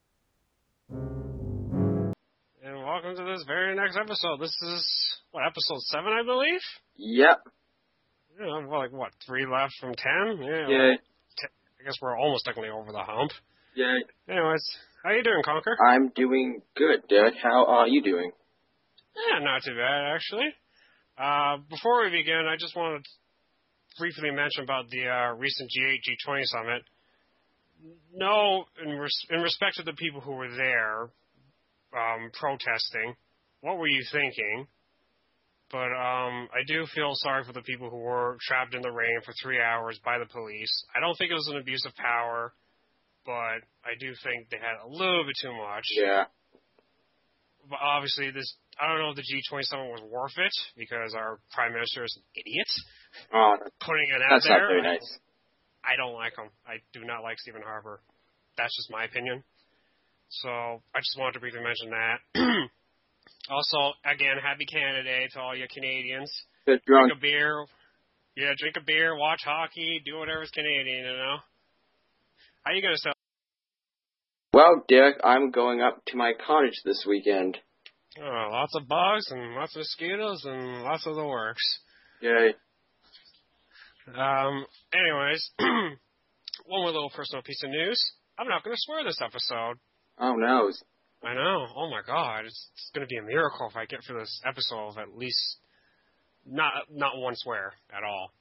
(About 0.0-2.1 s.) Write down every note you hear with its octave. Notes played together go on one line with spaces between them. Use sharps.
C#2 C3
G1
G#2 C#3 E3 F#3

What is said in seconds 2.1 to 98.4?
And welcome to this very next episode. This is, what, episode 7, I believe? Yep. Yeah, well, like, what, three left from 10? Yeah. Yay. Well, t- I guess we're almost technically over the hump. Yay. Anyways, how you doing, Conker? I'm doing good, Derek. How are you doing? Yeah, not too bad actually. Uh, before we begin, I just wanted to briefly mention about the uh, recent G8 G20 summit. No, in, res- in respect to the people who were there um, protesting, what were you thinking? But um, I do feel sorry for the people who were trapped in the rain for three hours by the police. I don't think it was an abuse of power, but I do think they had a little bit too much. Yeah. But obviously, this I don't know if the G20 summit was worth it because our prime minister is an idiot. Oh, putting it out that's there. not very nice. I don't like him. I do not like Stephen Harper. That's just my opinion. So I just wanted to briefly mention that. also, again, happy Canada Day to all you Canadians. Get drunk. Drink a beer. Yeah, drink a beer, watch hockey, do whatever's Canadian, you know. How you gonna sell? Well, Dick, I'm going up to my cottage this weekend. Oh, lots of bugs and lots of mosquitoes and lots of the works. Yay. Um, anyways, one more little personal piece of news. I'm not going to swear this episode. Oh, no. I know. Oh my god, it's, it's going to be a miracle if I get through this episode of at least not not one swear at all.